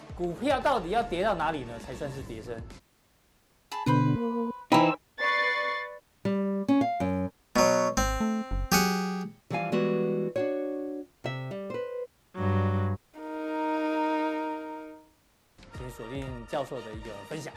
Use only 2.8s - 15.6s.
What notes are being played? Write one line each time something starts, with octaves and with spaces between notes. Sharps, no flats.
G#4 A5 B5
B2 D3 B4 C5 B5
A#3
E3 D#4 C5 G5 G#5 B5 E6
B4 D5 C#6 A6 C7
G3
C#4
F5
F#2
B2 F#3
G#1 C4
A3
F#1
F#3 G4 G#4 F#5
E3 F3 G3 F4 F5 G#5
E3 G3 G#3 B3 F#4
D4 F#4 C#5
C3 E5
G3
B4 C5
G2 F#3
D#4 A#4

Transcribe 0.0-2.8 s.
股票到底要跌到哪里呢，才算是跌深？